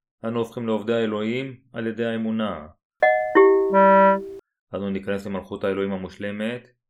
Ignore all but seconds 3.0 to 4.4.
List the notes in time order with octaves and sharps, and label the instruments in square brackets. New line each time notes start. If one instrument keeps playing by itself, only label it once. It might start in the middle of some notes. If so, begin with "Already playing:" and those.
[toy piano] D#5 F#5
E4 G4
[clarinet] G3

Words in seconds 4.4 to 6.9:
אנו ניכנס למלכות האלוהים המושלמת